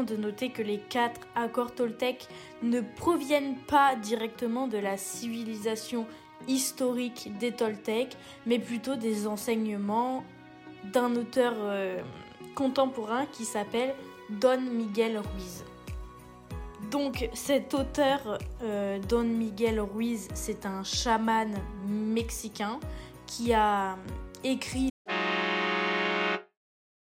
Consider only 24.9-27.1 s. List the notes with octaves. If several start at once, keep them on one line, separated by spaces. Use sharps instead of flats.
F#3 G#3 D#4 F4 F#4